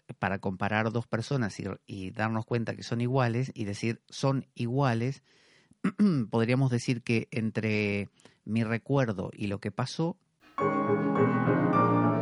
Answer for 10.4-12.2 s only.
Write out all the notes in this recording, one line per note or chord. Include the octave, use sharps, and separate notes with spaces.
D#3 G#3 C#4 C#6
C#3 E3 G#3
B2 G#3 C4 C#6
D3 F3 G#3 C4 D#4
A#2 F3 A#3 D4 D6
E3 A3 C#4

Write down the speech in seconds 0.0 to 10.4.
para comparar dos personas y, y darnos cuenta que son iguales y decir son iguales, podríamos decir que entre mi recuerdo y lo que pasó